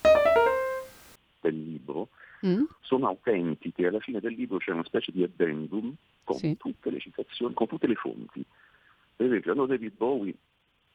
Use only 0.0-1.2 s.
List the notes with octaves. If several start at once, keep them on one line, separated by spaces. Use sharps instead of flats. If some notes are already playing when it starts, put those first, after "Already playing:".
D#5
D5
E5
A#4
C5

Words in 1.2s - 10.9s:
del libro Mm? sono autentiche, alla fine del libro c'è una specie di addendum con Sì. tutte le citazioni, con tutte le fonti. Per esempio, allora David Bowie